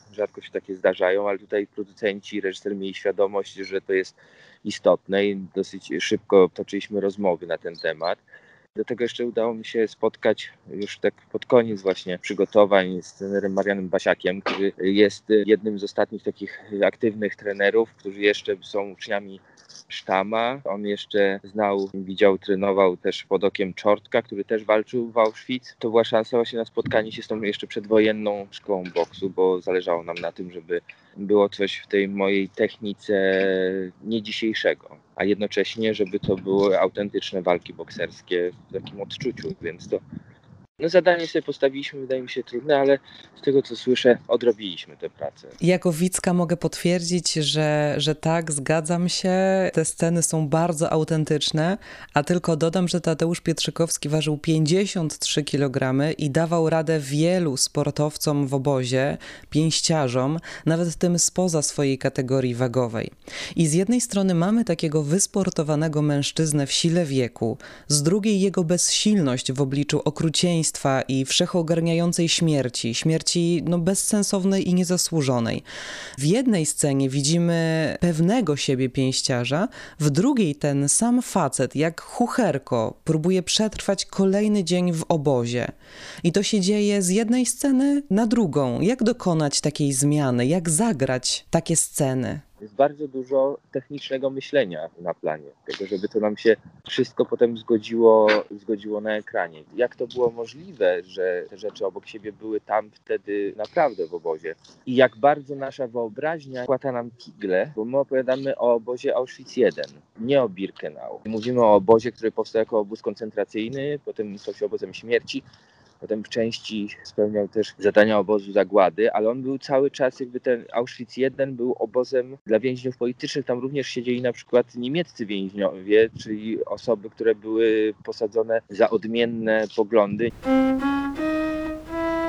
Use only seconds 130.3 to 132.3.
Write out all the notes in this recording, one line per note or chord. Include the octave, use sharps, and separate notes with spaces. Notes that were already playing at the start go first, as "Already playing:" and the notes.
C4
C#4
D#4
E4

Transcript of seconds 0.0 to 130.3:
Rzadko się takie zdarzają, ale tutaj producenci, reżyser mieli świadomość, że to jest istotne i dosyć szybko toczyliśmy rozmowy na ten temat. Do tego jeszcze udało mi się spotkać już tak pod koniec właśnie przygotowań z trenerem Marianem Basiakiem, który jest jednym z ostatnich takich aktywnych trenerów, którzy jeszcze są uczniami Sztama. On jeszcze znał, widział, trenował też pod okiem Czortka, który też walczył w Auschwitz. To była szansa właśnie na spotkanie się z tą jeszcze przedwojenną szkołą boksu, bo zależało nam na tym, żeby było coś w tej mojej technice nie dzisiejszego, a jednocześnie, żeby to były autentyczne walki bokserskie w takim odczuciu, więc to no zadanie sobie postawiliśmy, wydaje mi się trudne, ale z tego co słyszę, odrobiliśmy tę pracę. Jako widzka mogę potwierdzić, że, że tak, zgadzam się. Te sceny są bardzo autentyczne, a tylko dodam, że Tadeusz Pietrzykowski ważył 53 kg i dawał radę wielu sportowcom w obozie, pięściarzom, nawet tym spoza swojej kategorii wagowej. I z jednej strony mamy takiego wysportowanego mężczyznę w sile wieku, z drugiej jego bezsilność w obliczu okrucieństwa, i wszechogarniającej śmierci, śmierci no, bezsensownej i niezasłużonej. W jednej scenie widzimy pewnego siebie pięściarza, w drugiej ten sam facet, jak chucherko, próbuje przetrwać kolejny dzień w obozie. I to się dzieje z jednej sceny na drugą. Jak dokonać takiej zmiany? Jak zagrać takie sceny? Jest bardzo dużo technicznego myślenia na planie, tego, żeby to nam się wszystko potem zgodziło, zgodziło na ekranie. Jak to było możliwe, że te rzeczy obok siebie były tam wtedy naprawdę w obozie i jak bardzo nasza wyobraźnia kłata nam kigle, bo my opowiadamy o obozie Auschwitz I, nie o Birkenau. Mówimy o obozie, który powstał jako obóz koncentracyjny, potem stał się obozem śmierci, Potem w części spełniał też zadania obozu zagłady, ale on był cały czas, jakby ten Auschwitz I był obozem dla więźniów politycznych. Tam również siedzieli na przykład niemieccy więźniowie, czyli osoby, które były posadzone za odmienne poglądy